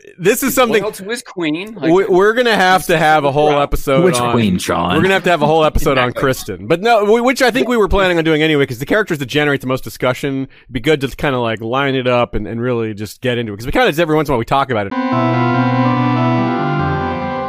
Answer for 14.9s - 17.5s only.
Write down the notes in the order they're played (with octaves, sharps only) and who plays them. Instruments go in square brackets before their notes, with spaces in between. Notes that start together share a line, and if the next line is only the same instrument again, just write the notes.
[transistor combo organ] B3 C4
B2 E4
B3 F4
B2 C4
B3
D4
B2
B3 E4
G3
F4
D3
F2 G4
B3
C5
G3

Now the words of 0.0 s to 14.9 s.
this is something loyal to his queen. Like, we, we're gonna have to have a whole episode. Which on, queen, Sean? We're gonna have to have a whole episode on Criston, but no, we- which I think we were planning on doing anyway, because the characters that generate the most discussion. It'd be good to kind of like line it up and, and really just get into it, because we kind of every once in a while we talk about it,